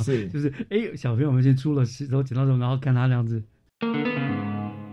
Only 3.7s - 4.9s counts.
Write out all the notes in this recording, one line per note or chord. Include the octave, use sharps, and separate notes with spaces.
A#3
D3
B3
C#3
G#2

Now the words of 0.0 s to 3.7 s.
是，就是哎，小朋友们先出了石头剪刀手，然后看他这样子，